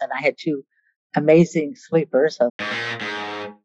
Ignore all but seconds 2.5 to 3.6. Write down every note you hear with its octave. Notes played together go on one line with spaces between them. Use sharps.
G#2
A#2
G#2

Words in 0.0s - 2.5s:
And I had two amazing sleepers. So